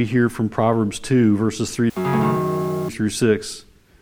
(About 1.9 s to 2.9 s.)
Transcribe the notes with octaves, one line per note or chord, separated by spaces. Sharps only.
F#2
C#3
A2
D#3